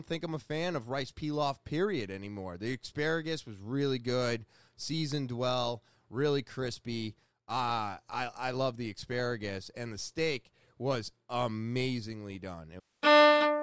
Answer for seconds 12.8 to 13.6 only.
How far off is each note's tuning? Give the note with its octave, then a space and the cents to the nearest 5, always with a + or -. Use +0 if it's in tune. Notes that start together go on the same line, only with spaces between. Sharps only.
D4 +25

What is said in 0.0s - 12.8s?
think I'm a fan of rice pilaf, period, anymore. The asparagus was really good, seasoned well, really crispy. Uh, I, I love the asparagus, and the steak was amazingly done. It